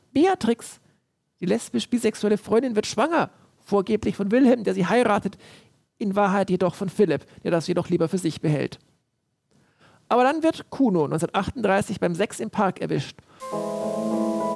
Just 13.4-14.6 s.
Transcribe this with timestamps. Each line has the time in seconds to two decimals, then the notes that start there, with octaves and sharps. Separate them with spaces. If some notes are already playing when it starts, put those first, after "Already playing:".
Already playing: C5
13.52 E3 G#3
13.81 A2
14.11 E3 G#3
14.40 A2 B4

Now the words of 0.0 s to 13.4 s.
Beatrix. Die lesbisch-bisexuelle Freundin wird schwanger, vorgeblich von Wilhelm, der sie heiratet, in Wahrheit jedoch von Philipp, der das jedoch lieber für sich behält. Aber dann wird Kuno 1938 beim Sex im Park erwischt